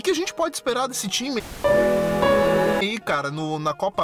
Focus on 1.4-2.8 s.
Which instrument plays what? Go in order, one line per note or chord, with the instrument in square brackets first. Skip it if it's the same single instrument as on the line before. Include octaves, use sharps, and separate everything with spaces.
[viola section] E3 G#3 B3 F#4 [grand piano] D5
[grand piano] C#5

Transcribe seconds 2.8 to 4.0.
aí, cara, no, na Copa